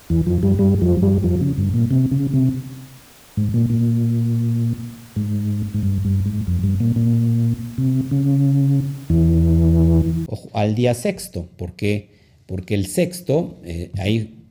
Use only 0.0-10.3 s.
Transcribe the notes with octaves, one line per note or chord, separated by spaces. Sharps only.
E2 E3
F2 F3
G2 G3
G2 G3
F2 F3
G2 G3
F2 F3
C#3
G2
A#2
C3
C#3
C3
G#2
A#2
A#2
G#2
G#2
G2
G2
G#2
F2
G2
A#2
A#2
C3
C#3
E2 E3